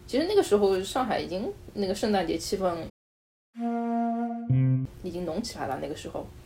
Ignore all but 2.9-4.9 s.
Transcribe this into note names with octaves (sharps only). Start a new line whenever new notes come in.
A#3
C3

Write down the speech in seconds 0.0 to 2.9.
其实那个时候上海已经那个圣诞节气氛